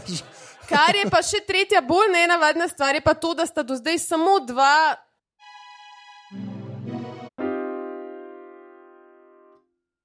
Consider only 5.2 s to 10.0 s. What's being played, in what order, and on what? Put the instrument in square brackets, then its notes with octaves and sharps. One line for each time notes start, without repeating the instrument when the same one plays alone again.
[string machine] G#5 B5
A2 C3 G3
A#3 B3 E4 F#4 D#5 F#5
[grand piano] C4 D#4 F4 G4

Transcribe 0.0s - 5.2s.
Kar je pa še tretja bolj nenavadna stvar, je pa to, da sta do zdaj samo dva